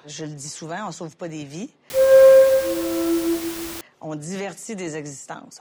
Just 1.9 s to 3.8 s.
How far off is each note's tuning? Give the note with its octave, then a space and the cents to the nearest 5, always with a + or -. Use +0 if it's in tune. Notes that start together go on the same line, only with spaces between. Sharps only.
C5 +30
E4 +20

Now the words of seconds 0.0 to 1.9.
Je le dis souvent, on sauve pas des vies,